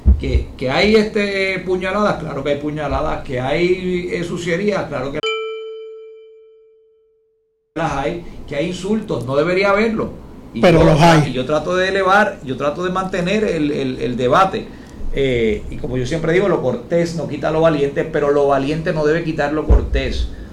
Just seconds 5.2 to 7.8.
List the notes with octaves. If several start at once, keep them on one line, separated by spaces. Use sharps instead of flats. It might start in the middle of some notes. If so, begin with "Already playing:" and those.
A4 D7